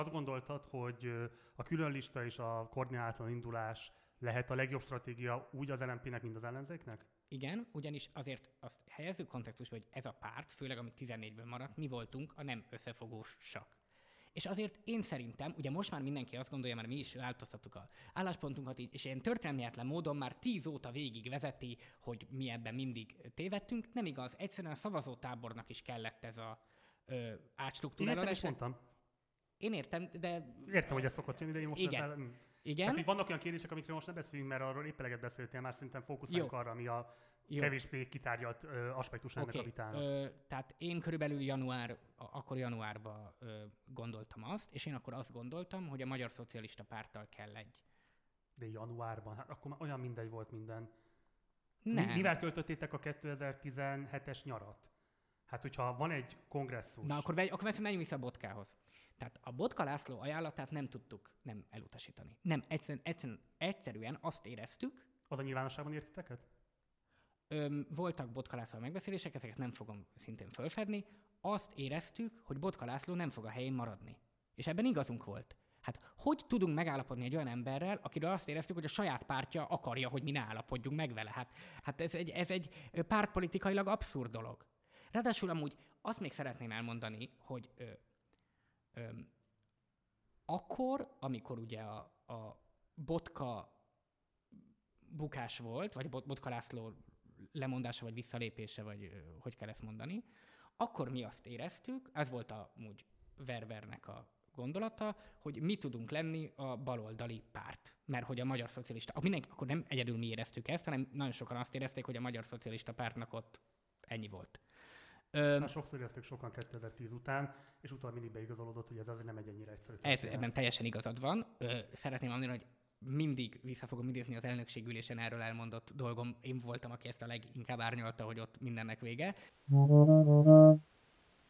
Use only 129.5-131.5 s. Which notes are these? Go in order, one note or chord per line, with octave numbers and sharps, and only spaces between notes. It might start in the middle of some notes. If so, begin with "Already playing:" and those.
C#3
D3
D#3
D3
D#3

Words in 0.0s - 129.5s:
azt gondoltad, hogy a különlista és a koordinálatlan indulás lehet a legjobb stratégia úgy az LNP-nek, mint az ellenzéknek? Igen, ugyanis azért azt helyezzük kontextusba, hogy ez a párt, főleg amit 14-ből maradt, mi voltunk a nem összefogósak. És azért én szerintem, ugye most már mindenki azt gondolja, mert mi is változtattuk a álláspontunkat, és ilyen történelmietlen módon már tíz óta végig vezeti, hogy mi ebben mindig tévedtünk. Nem igaz, egyszerűen a szavazótábornak is kellett ez a ö, átstruktúrálás. Én mondtam. Én értem, de... Értem, hogy ez szokott jönni, de én most Igen. Ezzel... Igen. Hát, hogy vannak olyan kérdések, amikről most ne beszéljünk, mert arról épp eleget beszéltél, már szerintem fókuszáljunk arra, ami a Jó. kevésbé kitárgyalt ö, aspektus ennek okay. a vitának. Ö, tehát én körülbelül január, akkor januárban ö, gondoltam azt, és én akkor azt gondoltam, hogy a Magyar Szocialista Párttal kell egy. De januárban? Hát akkor már olyan mindegy volt minden. Nem. Mi, mivel töltöttétek a 2017-es nyarat? Hát, hogyha van egy kongresszus... Na, akkor, vegy, akkor menjünk vissza a Botkához. Tehát a Botka László ajánlatát nem tudtuk nem elutasítani. Nem, egyszerűen, egyszerűen, egyszerűen azt éreztük... Az a nyilvánosságban értiteket? Öm, voltak Botka László megbeszélések, ezeket nem fogom szintén fölfedni. Azt éreztük, hogy Botka László nem fog a helyén maradni. És ebben igazunk volt. Hát hogy tudunk megállapodni egy olyan emberrel, akiről azt éreztük, hogy a saját pártja akarja, hogy mi ne állapodjunk meg vele? Hát, hát ez, egy, ez egy pártpolitikailag abszurd dolog. Ráadásul amúgy azt még szeretném elmondani, hogy ö, ö, akkor, amikor ugye a, a botka bukás volt, vagy Botka László lemondása, vagy visszalépése, vagy ö, hogy kell ezt mondani, akkor mi azt éreztük, ez volt a úgy Werbernek a gondolata, hogy mi tudunk lenni a baloldali párt. Mert hogy a magyar szocialista, mindenki, akkor nem egyedül mi éreztük ezt, hanem nagyon sokan azt érezték, hogy a magyar szocialista pártnak ott ennyi volt. Ezt már sokszor éreztük sokan 2010 után, és utána mindig beigazolódott, hogy ez azért nem egy ennyire egyszerű. Ez, ebben teljesen igazad van. Ö, szeretném mondani, hogy mindig vissza fogom idézni az elnökségülésen erről elmondott dolgom. Én voltam, aki ezt a leginkább árnyalta, hogy ott mindennek vége.